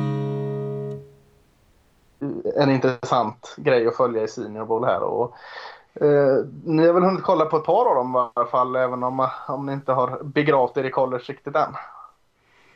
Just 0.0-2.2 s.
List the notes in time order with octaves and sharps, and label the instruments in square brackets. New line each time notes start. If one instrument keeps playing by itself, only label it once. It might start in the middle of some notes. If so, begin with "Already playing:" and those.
Already playing: [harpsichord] C#3 G#3 D#4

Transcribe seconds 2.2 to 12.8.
en intressant grej att följa i Senior Bowl här. Och, eh, ni har väl hunnit kolla på ett par av dem i alla fall, även om, om ni inte har begravt er i college riktigt än.